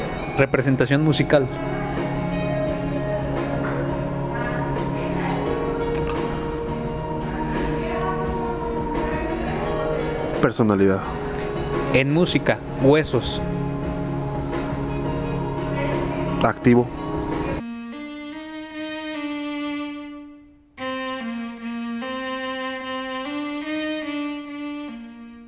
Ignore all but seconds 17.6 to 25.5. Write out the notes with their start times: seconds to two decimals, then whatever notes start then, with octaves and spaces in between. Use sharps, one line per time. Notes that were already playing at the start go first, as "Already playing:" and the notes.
Already playing: A#3
17.92 D4
18.33 D#4
18.74 D#4
19.15 D4
20.79 C4
21.20 A#3
21.61 A#3
22.02 C4
22.84 C4
23.25 D4
23.65 D#4
24.06 D4
24.48 D4
24.88 A#3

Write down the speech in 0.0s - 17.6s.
representación musical, Personalidad. en música, huesos, Activo.